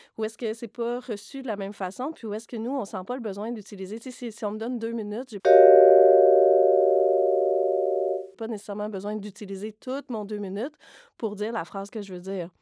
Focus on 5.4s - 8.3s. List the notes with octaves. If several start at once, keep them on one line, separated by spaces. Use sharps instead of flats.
F#4 G4 A#4 C#5 D#5 F5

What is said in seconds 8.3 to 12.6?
pas nécessairement besoin d'utiliser toutes mon deux minutes pour dire la phrase que je veux dire.